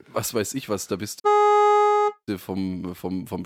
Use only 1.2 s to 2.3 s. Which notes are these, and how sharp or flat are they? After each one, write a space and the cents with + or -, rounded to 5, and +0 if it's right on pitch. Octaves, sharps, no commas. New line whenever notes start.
G#4 +5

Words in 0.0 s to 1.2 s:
was weiß ich was, da bist